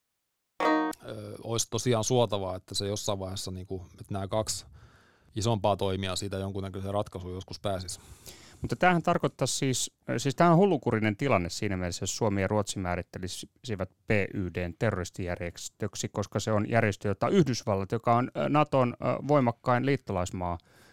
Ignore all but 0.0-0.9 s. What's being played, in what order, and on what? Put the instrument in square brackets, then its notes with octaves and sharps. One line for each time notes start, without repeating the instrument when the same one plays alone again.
[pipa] F#3 A#3 D#4